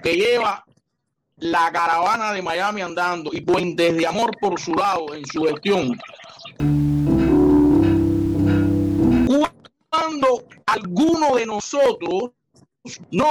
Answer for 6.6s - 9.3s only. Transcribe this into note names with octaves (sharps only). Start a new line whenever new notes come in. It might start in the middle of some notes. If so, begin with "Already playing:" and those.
Already playing: D2 D3 D4
C2 C3 E3 E4
D4 F#4
D4
G2 E3 E4
G2 E3
C2 B2 E4